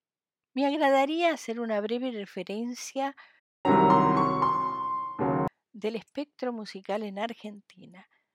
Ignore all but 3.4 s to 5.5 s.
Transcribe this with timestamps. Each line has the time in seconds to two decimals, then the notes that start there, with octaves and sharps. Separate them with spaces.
3.65 C2 C3 D#3 F#3 A#5
3.90 C6
4.17 C#6
4.42 C6
5.19 D#2 C#3 F#3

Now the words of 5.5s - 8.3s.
del espectro musical en Argentina